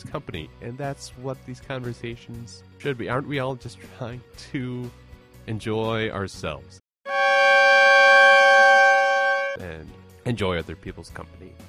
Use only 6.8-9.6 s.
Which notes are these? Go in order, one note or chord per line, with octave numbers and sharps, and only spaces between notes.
C#5 G5